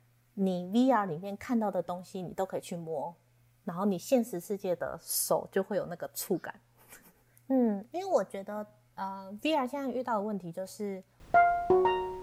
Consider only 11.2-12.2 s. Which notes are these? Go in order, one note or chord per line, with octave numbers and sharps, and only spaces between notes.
F5
F#4
A#5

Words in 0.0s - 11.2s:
你 VR 里面看到的东西你都可以去摸，然后你现实世界的手就会有那个触感。嗯，因为我觉得 呃，VR 现在遇到的问题就是